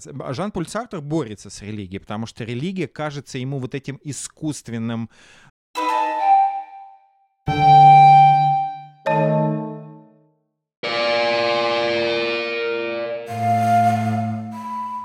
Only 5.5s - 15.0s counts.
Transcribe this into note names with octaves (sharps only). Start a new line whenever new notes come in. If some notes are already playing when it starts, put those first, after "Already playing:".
D#4 B4 E6
D#5 G#5 A5
G5
D3 G5
D#3 A3 C#5 D#5 A5
A#4 D5
A2 F5
B5